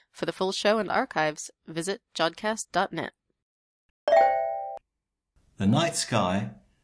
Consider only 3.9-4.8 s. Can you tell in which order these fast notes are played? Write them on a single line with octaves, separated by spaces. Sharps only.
D5 E5 G5 C5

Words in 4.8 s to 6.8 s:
The night sky